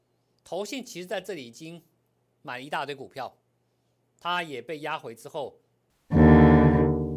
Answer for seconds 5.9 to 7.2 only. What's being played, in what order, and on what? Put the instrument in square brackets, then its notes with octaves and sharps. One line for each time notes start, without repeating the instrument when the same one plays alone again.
[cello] D#2 D3